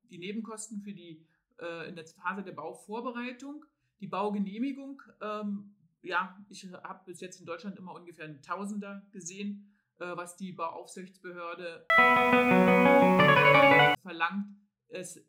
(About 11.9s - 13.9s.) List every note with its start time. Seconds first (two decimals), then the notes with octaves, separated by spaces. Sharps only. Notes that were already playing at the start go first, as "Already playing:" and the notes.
Already playing: E5
11.98 B3
12.16 B3
12.33 B3
12.51 F#3
12.68 B3
12.85 C#4
13.02 F#3
13.19 D3 D5
13.28 C#5
13.36 D3 B4
13.45 C#5
13.54 C#4 D5
13.63 C#5
13.71 D3 B4
13.79 F#5